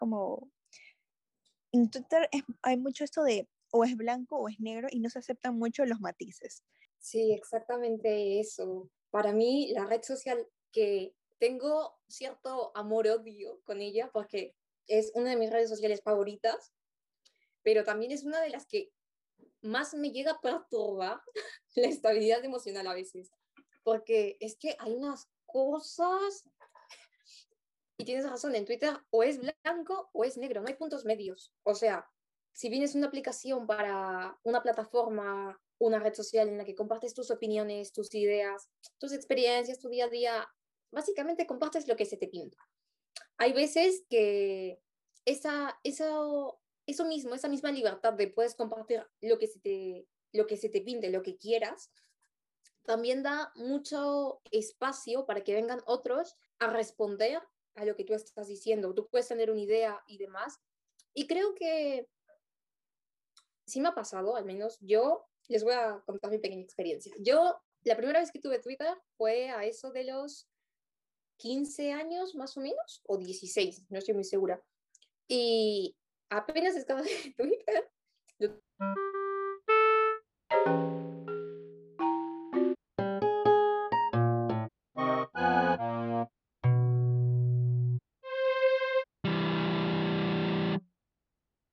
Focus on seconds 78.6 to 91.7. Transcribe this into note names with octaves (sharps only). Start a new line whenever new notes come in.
G3
G4
G4
A4
G4 G#4 C5 C#5 D#5 A#5
E3 C#4 B4 G5
G#4
E4 G5 A#5
C4 F4 F#4 D5
G3
G#4
G#4
A#5
A#2
A2
C3 D#3 C4 D#5 C#6
F2 F3 B3 G#5 F#6
A#2 A#3
B2
C5
E3 G3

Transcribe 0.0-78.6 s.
como, en Twitter hay mucho esto de o es blanco o es negro y no se aceptan mucho los matices. Sí, exactamente eso. Para mí, la red social que tengo cierto amor-odio con ella porque es una de mis redes sociales favoritas, pero también es una de las que más me llega a perturbar la estabilidad emocional a veces, porque es que hay unas cosas, y tienes razón, en Twitter o es blanco o es negro, no hay puntos medios. O sea, si bien es una aplicación para una plataforma, una red social en la que compartes tus opiniones, tus ideas, tus experiencias, tu día a día, básicamente compartes lo que se te pinta. Hay veces que esa, eso, eso mismo, esa misma libertad de puedes compartir lo que se te, lo que se te pinte, lo que quieras, también da mucho espacio para que vengan otros a responder a lo que tú estás diciendo. Tú puedes tener una idea y demás. Y creo que sí me ha pasado, al menos yo les voy a contar mi pequeña experiencia. Yo, la primera vez que tuve Twitter fue a eso de los 15 años más o menos, o 16, no estoy muy segura. Y apenas estaba de Twitter, lo